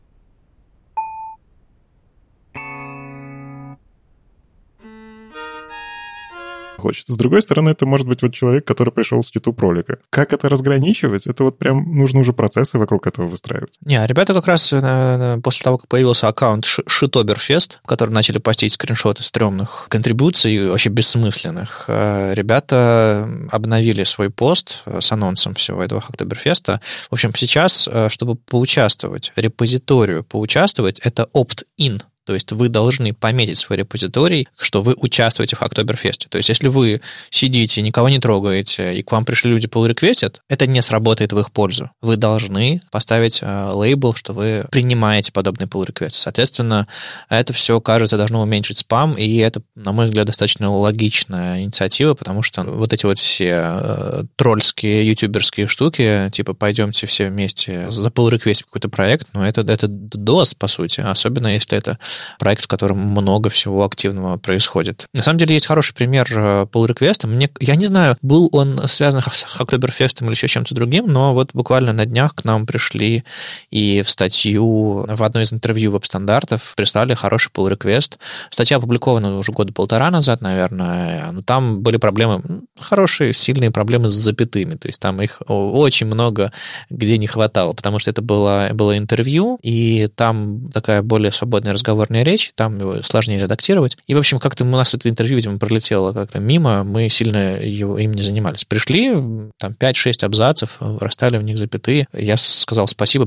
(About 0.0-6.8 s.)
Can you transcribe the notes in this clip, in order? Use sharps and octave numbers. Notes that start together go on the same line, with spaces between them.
A5
C#3 B3 A5 C#6
A3
D#4 A#4
G#5 A#5
F4 C#5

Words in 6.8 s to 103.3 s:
хочет. С другой стороны, это может быть вот человек, который пришел с YouTube ролика. Как это разграничивать? Это вот прям нужно уже процессы вокруг этого выстраивать. Не, а ребята как раз э, после того, как появился аккаунт Шитоберфест, в который начали постить скриншоты стрёмных контрибуций, вообще бессмысленных, э, ребята обновили свой пост с анонсом всего этого Октоберфеста. В общем, сейчас, э, чтобы поучаствовать, репозиторию поучаствовать, это opt-in то есть вы должны пометить свой репозиторий, что вы участвуете в Октоберфесте. То есть если вы сидите, никого не трогаете, и к вам пришли люди pull request, это не сработает в их пользу. Вы должны поставить э, лейбл, что вы принимаете подобный pull request. Соответственно, это все, кажется, должно уменьшить спам, и это, на мой взгляд, достаточно логичная инициатива, потому что вот эти вот все э, тролльские, ютуберские штуки, типа пойдемте все вместе за pull request какой-то проект, ну это, это DOS, по сути, особенно если это проект, в котором много всего активного происходит. На самом деле есть хороший пример э, pull request. Мне, я не знаю, был он связан с Октоберфестом или еще чем-то другим, но вот буквально на днях к нам пришли и в статью, в одной из интервью веб-стандартов прислали хороший pull request. Статья опубликована уже года полтора назад, наверное, но там были проблемы, хорошие, сильные проблемы с запятыми, то есть там их очень много где не хватало, потому что это было, было интервью, и там такая более свободная разговор разговорная речь, там его сложнее редактировать. И, в общем, как-то у нас это интервью, видимо, пролетело как-то мимо, мы сильно его, им не занимались. Пришли, там 5-6 абзацев, расстали в них запятые. Я сказал спасибо,